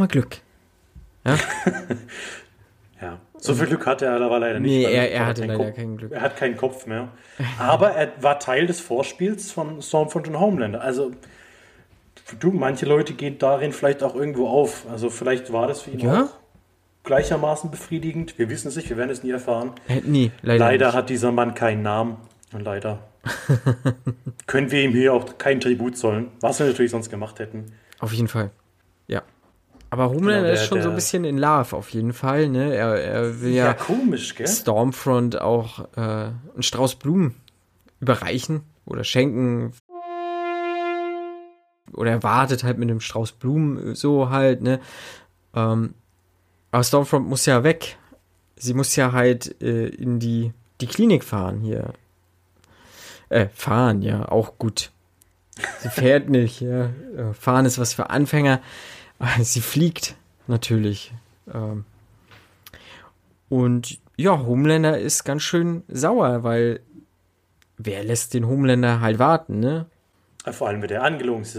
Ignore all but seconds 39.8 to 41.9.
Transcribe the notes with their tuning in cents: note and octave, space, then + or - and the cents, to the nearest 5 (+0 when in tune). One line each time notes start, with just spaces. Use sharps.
F4 -10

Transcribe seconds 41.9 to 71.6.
oder er wartet halt mit einem Strauß Blumen so halt, ne? Ähm, aber Stormfront muss ja weg. Sie muss ja halt äh, in die, die Klinik fahren hier. Äh, fahren, ja, auch gut. Sie fährt nicht, ja. Äh, fahren ist was für Anfänger. Sie fliegt natürlich. Ähm, und ja, Homelander ist ganz schön sauer, weil wer lässt den Homelander halt warten, ne? Vor allem mit der Angelogen. Sie